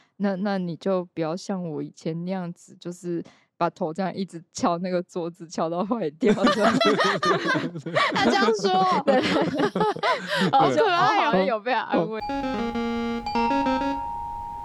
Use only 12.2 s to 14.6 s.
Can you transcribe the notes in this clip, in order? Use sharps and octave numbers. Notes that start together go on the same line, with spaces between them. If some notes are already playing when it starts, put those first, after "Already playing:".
Already playing: G#5
C#4
C4
G#3
A#3
A#3
G#5
A#3 A#5
C#4
C4
C#4